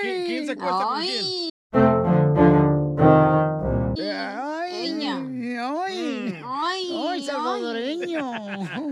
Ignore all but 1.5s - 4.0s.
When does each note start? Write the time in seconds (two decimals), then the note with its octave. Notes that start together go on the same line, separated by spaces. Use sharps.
1.73 F2 C3 A3 C4
2.04 D3 F3
2.35 D#2 D3 F3
2.98 F2 C3 D#3
3.60 C2 A#2